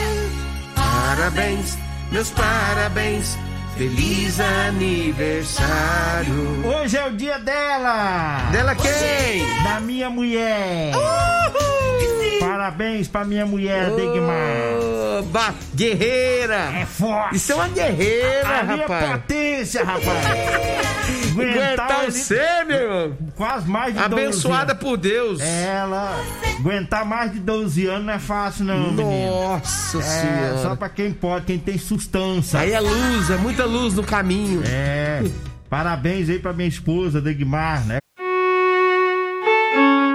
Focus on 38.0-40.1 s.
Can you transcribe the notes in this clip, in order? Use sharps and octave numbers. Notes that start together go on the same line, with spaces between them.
F#4
A4
C#4